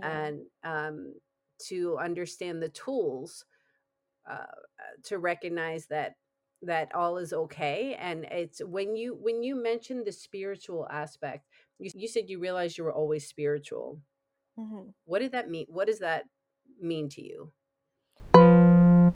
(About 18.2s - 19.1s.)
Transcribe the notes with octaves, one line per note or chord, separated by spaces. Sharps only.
F3 B4